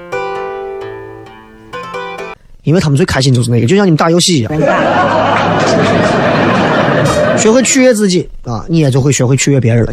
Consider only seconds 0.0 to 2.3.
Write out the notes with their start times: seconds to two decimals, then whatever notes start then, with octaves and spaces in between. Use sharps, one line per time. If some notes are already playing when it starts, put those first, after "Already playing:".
Already playing: F3
0.12 G4 B4
0.35 A3
0.81 A2
1.26 A2
1.73 F3 B4
1.83 A4
1.94 G4 B4
2.18 A3 G4 B4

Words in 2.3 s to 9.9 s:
因为他们最开心就是那个，就像你们打游戏一样。学会取悦自己啊，你也就会学会取悦别人了。